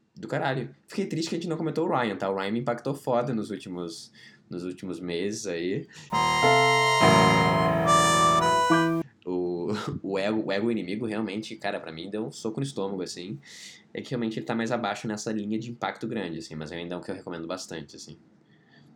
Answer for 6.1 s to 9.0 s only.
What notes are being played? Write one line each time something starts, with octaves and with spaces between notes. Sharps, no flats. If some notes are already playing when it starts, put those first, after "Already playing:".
D#1 A#5 C6
C3 A4 F5
E1 A1 A2 C#3 F#3 A#4
D5
B4
E3 D6 G6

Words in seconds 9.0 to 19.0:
O, o, ego, o ego inimigo realmente, cara, pra mim deu um soco no estômago, assim. É que realmente ele tá mais abaixo nessa linha de impacto grande, assim, mas ainda é um que eu recomendo bastante, assim.